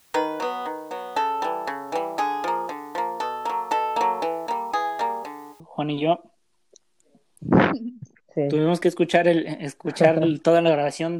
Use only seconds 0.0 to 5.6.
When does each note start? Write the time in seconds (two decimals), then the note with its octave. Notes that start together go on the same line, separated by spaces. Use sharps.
0.14 D#3 B4
0.40 F#3 B3
0.66 D#3
0.91 F#3 B3
1.16 C#3 A4
1.42 E3 G3
1.67 C#3
1.92 E3 G3
2.18 D3 G#4
2.44 F3 A#3
2.69 D3
2.95 F3 A#3
3.20 B2 A4
3.45 F#3 A#3
3.71 B2 A4
3.96 F#3 A#3
4.22 E3
4.48 G3 A#3
4.73 E3 G#4
4.99 G3 A#3
5.25 D3